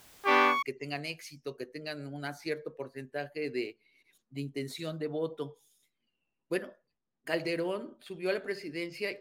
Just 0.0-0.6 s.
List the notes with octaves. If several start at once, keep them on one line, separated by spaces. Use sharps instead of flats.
B3 D4 G4 C#6